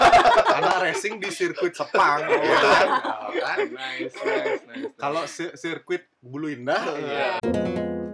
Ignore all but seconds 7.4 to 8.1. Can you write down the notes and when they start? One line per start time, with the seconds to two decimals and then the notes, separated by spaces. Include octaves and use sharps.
7.43 F2 F3 A#3 B3 F4
7.54 G#3
7.65 F#3
7.76 G#3